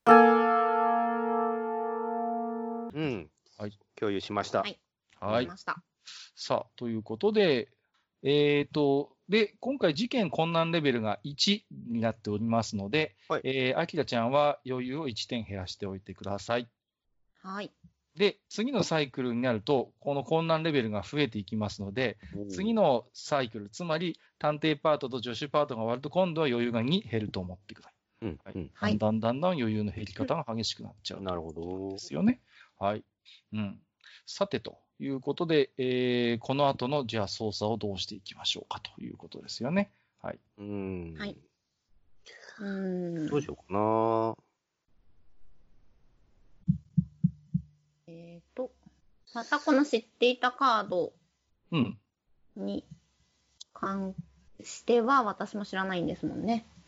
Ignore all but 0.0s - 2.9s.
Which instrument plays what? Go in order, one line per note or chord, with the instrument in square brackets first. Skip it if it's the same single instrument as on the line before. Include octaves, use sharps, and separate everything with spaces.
[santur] A#3 A4 G#5